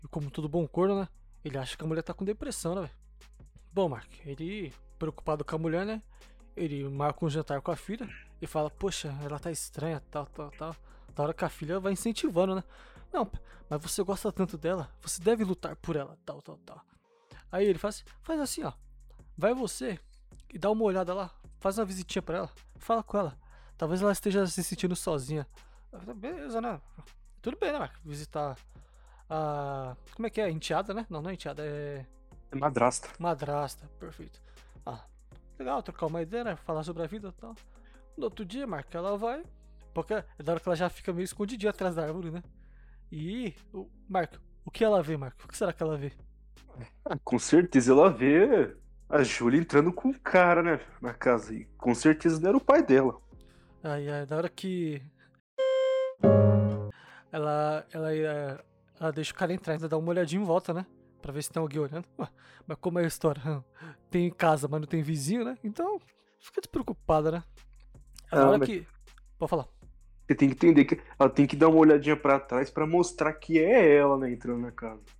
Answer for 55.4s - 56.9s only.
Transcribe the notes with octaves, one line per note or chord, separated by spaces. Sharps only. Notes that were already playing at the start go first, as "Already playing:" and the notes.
C5
G#2 G3 G#3 C#5 D#5